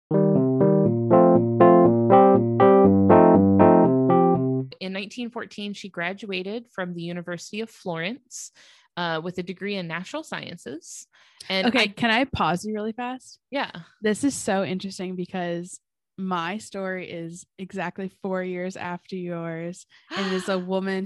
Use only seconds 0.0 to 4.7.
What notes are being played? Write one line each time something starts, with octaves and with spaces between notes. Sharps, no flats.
D#3 G3
C3
D#3 G3
A#2
F3 A3 C4 F4
A#2
F3 A3 C4 F4
A#2
G3 C4 G4
A#2
G3 C4 G4
G2
F3 A3 C4 D#4
G2
F3 A3 C4 D#4
C3
F3 C4 G4
C3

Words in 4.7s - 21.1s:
in 1914, she graduated from the University of Florence uh, with a degree in natural sciences. And okay, I, can I pause you really fast? Yeah. This is so interesting because my story is exactly four years after yours. And it is a woman